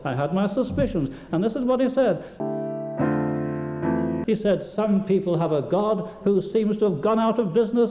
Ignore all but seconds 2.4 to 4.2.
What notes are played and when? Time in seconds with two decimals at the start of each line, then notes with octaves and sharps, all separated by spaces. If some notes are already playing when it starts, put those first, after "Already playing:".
Already playing: D3 A3 E4 G4
2.97 F2 D3 A3 C4 F4
3.82 F2 E3 A3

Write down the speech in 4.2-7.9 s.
He said, Some people have a God who seems to have gone out of business